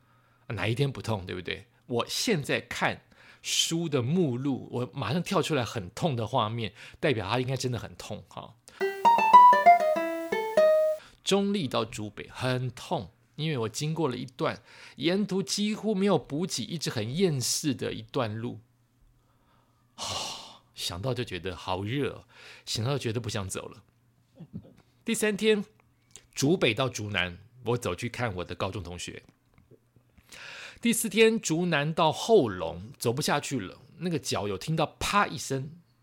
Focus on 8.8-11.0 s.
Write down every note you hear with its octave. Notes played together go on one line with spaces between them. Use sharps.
G4
A#5
A5
B5
D5
F5
D#5
E4
A4
D#5